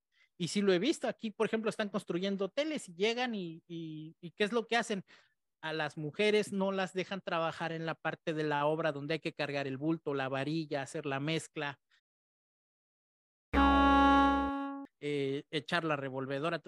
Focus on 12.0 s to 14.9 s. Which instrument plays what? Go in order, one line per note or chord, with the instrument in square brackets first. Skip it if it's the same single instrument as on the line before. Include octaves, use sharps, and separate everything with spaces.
[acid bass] C2 [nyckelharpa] C#4